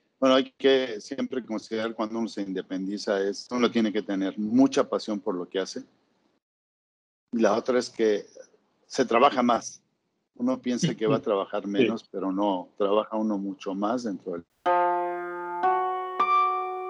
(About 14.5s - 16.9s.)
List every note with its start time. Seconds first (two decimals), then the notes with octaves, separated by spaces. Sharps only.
14.66 F3
15.63 F#4
16.20 D6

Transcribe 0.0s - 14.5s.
bueno, hay que siempre considerar cuando uno se independiza es, uno tiene que tener mucha pasión por lo que hace. Y la otra es que se trabaja más. Uno piensa que va a trabajar menos, pero no, trabaja uno mucho más dentro de